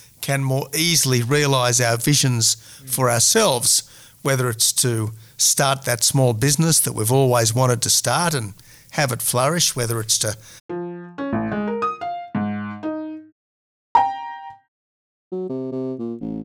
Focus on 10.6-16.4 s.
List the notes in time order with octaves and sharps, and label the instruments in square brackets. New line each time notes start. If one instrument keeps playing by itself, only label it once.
[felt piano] F3
C#4
A1
G#3
A#4
D#6
F5
G#2
D#4
G5 A#5
[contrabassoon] F#3
C3
C3
A#2
A1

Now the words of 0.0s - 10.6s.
can more easily realise our visions for ourselves, whether it's to start that small business that we've always wanted to start and have it flourish, whether it's to